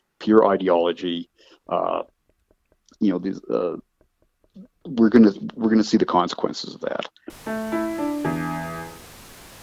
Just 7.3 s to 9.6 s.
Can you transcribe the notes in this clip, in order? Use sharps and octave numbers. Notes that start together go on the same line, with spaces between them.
A3
E4
D4
E2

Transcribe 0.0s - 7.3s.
pure ideology, uh, you know these. Uh, we're gonna we're gonna see the consequences of that.